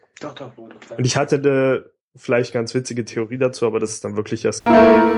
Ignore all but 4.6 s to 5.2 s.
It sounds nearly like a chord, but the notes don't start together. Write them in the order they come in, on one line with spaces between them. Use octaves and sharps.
A#3 E4 A3 A#4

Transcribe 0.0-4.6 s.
Doch, doch, wurde. Und ich hatte eine vielleicht ganz witzige Theorie dazu, aber das ist dann wirklich erst